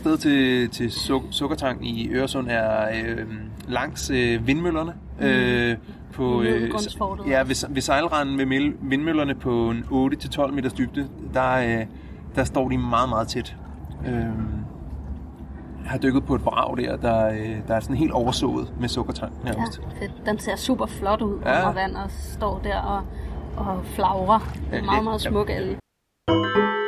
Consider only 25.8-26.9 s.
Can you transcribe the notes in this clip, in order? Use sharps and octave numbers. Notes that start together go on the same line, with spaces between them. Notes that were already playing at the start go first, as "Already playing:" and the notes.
G#2 E4 B4 C6 C#7 F#7 G7
F#4 E6 G6 A6
G#3 G#4 A5 B6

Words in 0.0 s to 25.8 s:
sted til, til suk- sukkertang i Øresund er øh, langs øh, vindmøllerne. Mm. Øh, på, øh, ja, ved, ved sejlranden ved mil- vindmøllerne på en 8-12 meters dybde, der, øh, der står de meget, meget tæt. Øh, jeg har dykket på et brag der, der, øh, der er sådan helt oversået med sukkertang Ja, nærmest. fedt. Den ser super flot ud Ja. under vand og står der og, og flagrer. Er en meget, meget smuk alge.